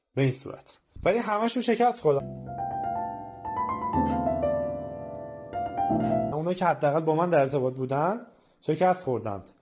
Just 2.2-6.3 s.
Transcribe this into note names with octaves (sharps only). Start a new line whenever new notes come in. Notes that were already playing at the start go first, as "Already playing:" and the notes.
Already playing: C2 C3 F3 B3 E5
F5
G5
G5
F5
A5
A5
B5
C6
B5
E2 D3 A3 C4 A5
F5
E5
D5
F5
F5
G5
B1 A2 E3 A3 D4 E5
F5
E5